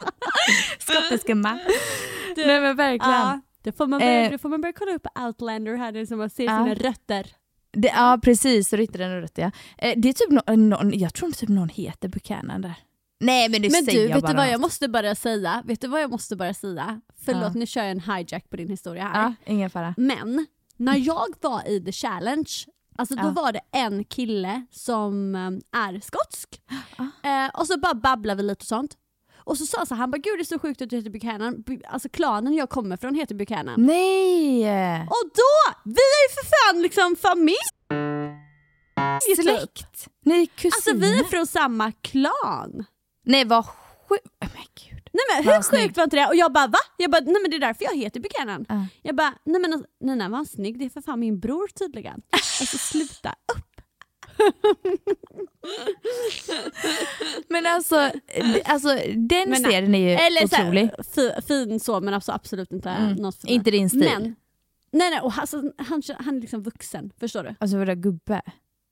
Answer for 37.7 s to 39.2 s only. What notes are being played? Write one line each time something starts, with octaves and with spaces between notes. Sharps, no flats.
D3
C#3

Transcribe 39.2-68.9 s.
typ. Släkt! Ni är kusiner. Alltså vi är från samma klan. Nej vad sjukt. Oh, men gud. Nej men hur sjukt var inte det? Och jag bara va? Jag bara nej men det är därför jag heter Buchanan. Ja. Jag bara nej men alltså, nej var snygg? Det är för fan min bror tydligen. Alltså sluta upp. Men alltså, alltså den Men serien är ju Eller otrolig. här, fi, fin så men alltså absolut inte Mm. något för. Inte din stil. Men, nej nej och alltså, han, han är liksom vuxen, förstår du? Alltså vadå gubbe?